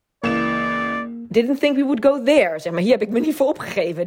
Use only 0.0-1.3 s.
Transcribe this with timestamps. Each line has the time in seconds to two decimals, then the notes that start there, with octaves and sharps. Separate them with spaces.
0.24 C#2 E3 A#3 D5 E7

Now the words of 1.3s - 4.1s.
didn't think we would go there. Zeg maar, hier heb ik me niet voor opgegeven.